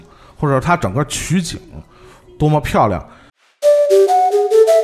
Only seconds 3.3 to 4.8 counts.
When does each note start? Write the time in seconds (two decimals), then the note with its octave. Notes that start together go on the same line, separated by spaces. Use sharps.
3.63 D5
3.90 G4
4.08 F#5
4.32 G#4
4.51 A4
4.67 E5